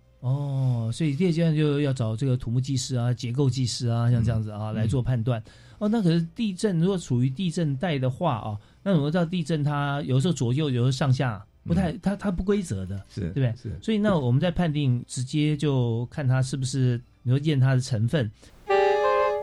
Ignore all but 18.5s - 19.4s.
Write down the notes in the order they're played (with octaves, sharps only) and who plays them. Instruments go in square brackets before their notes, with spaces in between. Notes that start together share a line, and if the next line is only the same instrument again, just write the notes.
[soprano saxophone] G4 [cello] G#4 [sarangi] D5
[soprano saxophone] C5